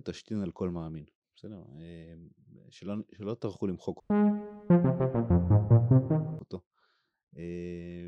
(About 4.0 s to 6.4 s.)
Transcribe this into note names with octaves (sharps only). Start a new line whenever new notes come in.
G#3
F3
C3
C3
A#2
F2
G#2
A#2
C3
D#3